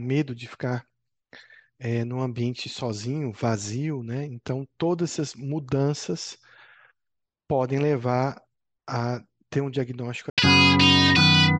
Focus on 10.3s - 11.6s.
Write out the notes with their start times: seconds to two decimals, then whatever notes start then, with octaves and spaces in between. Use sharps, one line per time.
10.38 B4
10.43 F#2 C#3 F#3 B3 G#4
10.80 D#4
11.16 F#2 D#3 B3 B4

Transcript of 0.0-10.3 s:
medo de ficar é, num ambiente sozinho, vazio, né? Então, todas essas mudanças podem levar a ter um diagnóstico